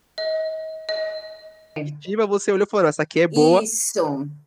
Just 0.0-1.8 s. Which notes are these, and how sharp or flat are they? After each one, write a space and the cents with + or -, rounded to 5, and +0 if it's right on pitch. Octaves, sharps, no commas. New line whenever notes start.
D#5 +35
D#5 +25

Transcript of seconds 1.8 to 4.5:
perspectiva, você olhou e falou, essa aqui é boa. Isso.